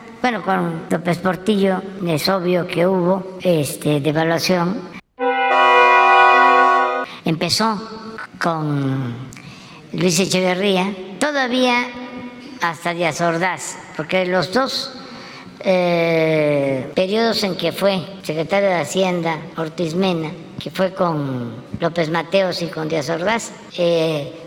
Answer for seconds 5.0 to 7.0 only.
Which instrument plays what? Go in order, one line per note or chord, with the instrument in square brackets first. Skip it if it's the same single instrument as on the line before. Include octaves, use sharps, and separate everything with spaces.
[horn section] C4 B4
[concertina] F#4 D#5 F5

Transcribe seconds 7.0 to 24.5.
Empezó con Luis Echeverría, todavía hasta Díaz Ordaz, porque los dos eh, periodos en que fue secretario de Hacienda Ortiz Mena, que fue con López Mateos y con Díaz Ordaz, eh,